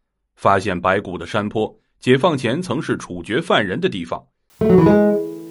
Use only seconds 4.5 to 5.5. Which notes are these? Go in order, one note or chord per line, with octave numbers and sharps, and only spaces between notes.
A3
F#3
E3
G#3